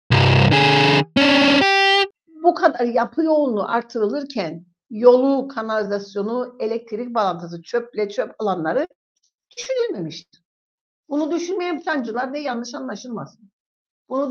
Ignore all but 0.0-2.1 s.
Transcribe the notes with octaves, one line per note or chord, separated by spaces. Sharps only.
C2 G2
D3 G#4
C#4 D4
G4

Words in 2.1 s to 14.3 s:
Bu kadar yapı yoğunluğu artırılırken yolu, kanalizasyonu, elektrik bağlantısı, çöple çöp alanları düşünülmemiştir. Bunu düşünmeyen plancılar da yanlış anlaşılmasın. Bunu